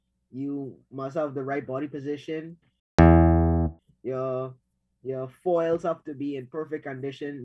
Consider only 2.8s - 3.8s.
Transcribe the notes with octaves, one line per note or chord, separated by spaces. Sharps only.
E2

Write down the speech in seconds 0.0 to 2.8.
You must have the right body position.